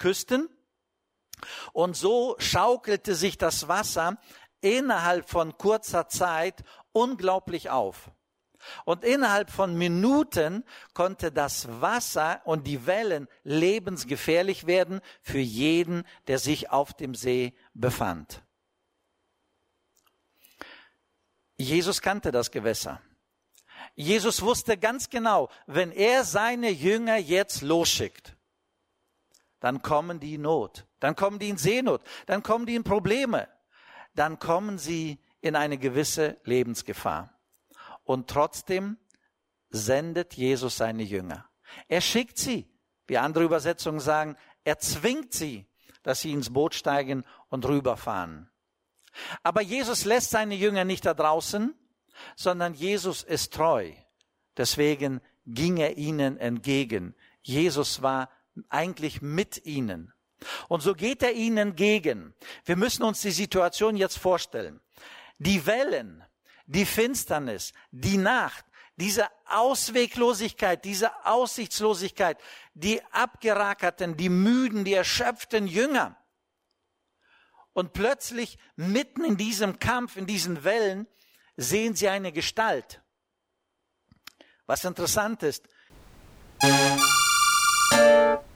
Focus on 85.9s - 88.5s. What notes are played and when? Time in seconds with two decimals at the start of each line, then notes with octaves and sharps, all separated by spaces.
86.60 C#3 G#5
86.98 D6 F6
87.91 A#3 D4 A4